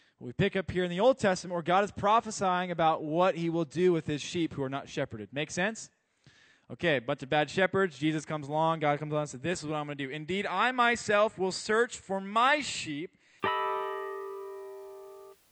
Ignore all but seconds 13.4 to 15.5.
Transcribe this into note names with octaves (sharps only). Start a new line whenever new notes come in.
G4 A4 D#5 B5 E6